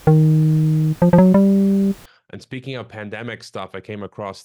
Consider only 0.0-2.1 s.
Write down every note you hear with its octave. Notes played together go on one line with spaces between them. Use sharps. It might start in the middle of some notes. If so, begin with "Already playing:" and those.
D#3
F3
F3
F#3
G3